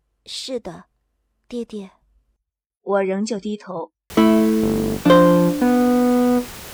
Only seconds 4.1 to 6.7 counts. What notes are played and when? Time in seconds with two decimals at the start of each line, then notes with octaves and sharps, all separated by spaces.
4.17 A3 E4
4.62 G1
5.05 F3 D4 C5
5.61 B3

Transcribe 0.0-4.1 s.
是的，爹爹。我仍旧低头，